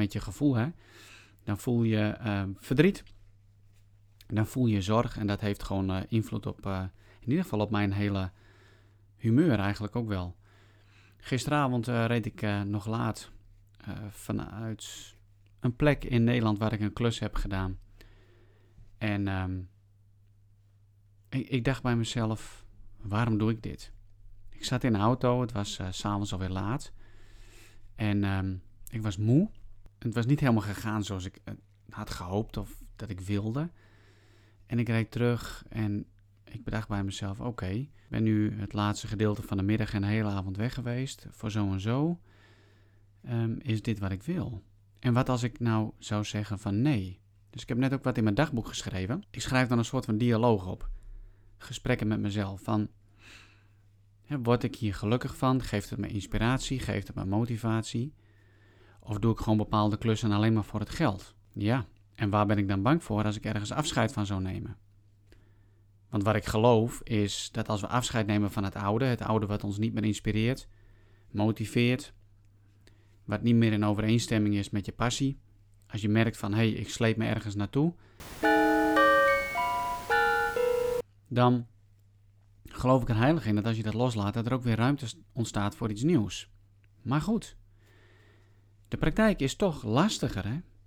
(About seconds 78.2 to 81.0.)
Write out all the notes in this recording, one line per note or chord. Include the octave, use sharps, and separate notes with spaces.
D#4 A4 E5 G#5 F#6 A6
C#5 D6 G6 A#6
C#7
F5 B5
A#4 G#5 F6 F#6 A6
A#4 B4